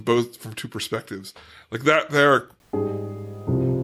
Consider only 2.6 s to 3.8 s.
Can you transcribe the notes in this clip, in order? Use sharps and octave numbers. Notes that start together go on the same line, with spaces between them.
G#2 G3 G#4
C2 C3 F3